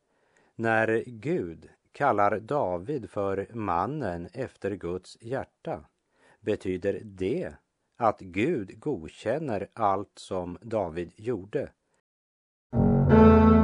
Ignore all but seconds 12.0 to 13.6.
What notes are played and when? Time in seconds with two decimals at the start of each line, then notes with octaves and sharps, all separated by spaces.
12.74 F#1
13.08 E2 A3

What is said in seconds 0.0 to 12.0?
När Gud kallar David för mannen efter Guds hjärta betyder det att Gud godkänner allt som David gjorde?